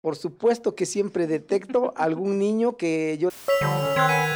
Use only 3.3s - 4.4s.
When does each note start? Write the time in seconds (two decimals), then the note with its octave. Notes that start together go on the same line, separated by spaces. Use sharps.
3.48 C#5 E6 B6 F7
3.61 D3 F3 G3
3.81 C#4
3.96 D#3 C4 C6 F#6 G#6
4.09 B4 F#5 G#5 B6 D#7